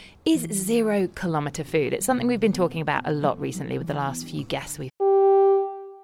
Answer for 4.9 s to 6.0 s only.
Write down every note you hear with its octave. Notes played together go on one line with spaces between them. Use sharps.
G4